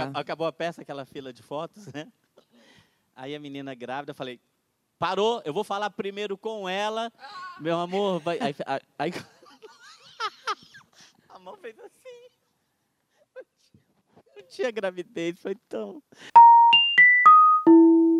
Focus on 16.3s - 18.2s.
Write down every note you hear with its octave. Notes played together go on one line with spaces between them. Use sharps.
A#5
F7
B6
D#6
E4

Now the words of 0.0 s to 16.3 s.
Aca- Acabou a peça, aquela fila de fotos, né? Aí a menina grávida, eu falei, parou, eu vou falar primeiro com ela. Meu amor, vai. Aí, aí- aí- a mão fez assim. Eu tinha gravidez, foi tão,